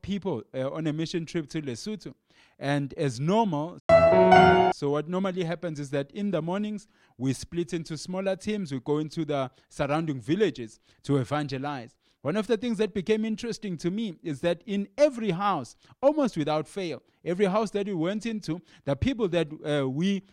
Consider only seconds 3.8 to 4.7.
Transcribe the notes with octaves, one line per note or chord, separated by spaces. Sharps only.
E2 E5
F#3
F#5
E2 F5